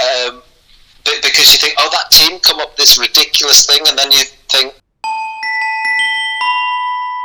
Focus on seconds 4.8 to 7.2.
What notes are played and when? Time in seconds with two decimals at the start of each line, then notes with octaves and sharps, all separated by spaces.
5.04 A5
5.43 B6
5.61 A5
5.85 B6
5.99 G7
6.41 B5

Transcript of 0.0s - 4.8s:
Um, because you think, oh, that team come up this ridiculous thing, and then you think,